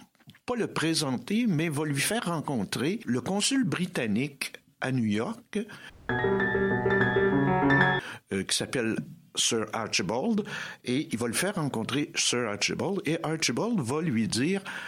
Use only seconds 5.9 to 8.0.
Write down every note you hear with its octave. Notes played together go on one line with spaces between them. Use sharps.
B2 G#6
A#6
G3
B2 A6
G3
B2
G3 A6
B2 G#6
G3
C#3
F#3
C#3
A6
F#3 G#6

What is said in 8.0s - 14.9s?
euh, qui s'appelle Sir Archibald, et il va le faire rencontrer Sir Archibald, et Archibald va lui dire,